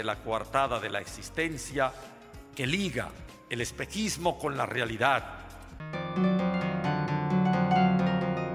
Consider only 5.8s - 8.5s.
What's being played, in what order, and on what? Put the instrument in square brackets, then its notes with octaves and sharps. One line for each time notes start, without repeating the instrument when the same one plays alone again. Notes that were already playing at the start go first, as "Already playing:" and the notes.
Already playing: [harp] D#3
F2 D5
F#3
D5
F2
F5
D#3
D3 F#5
D3
F#3
F#5
F2
F#3 F5 F#5
F2
A#4
F2
D#5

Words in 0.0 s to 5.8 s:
la coartada de la existencia que liga el espejismo con la realidad,